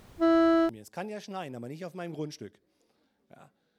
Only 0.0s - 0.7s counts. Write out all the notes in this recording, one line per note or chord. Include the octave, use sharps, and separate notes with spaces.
E4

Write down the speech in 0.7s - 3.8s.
mir. Es kann ja schneien, aber nicht auf meinem Grundstück. Ja,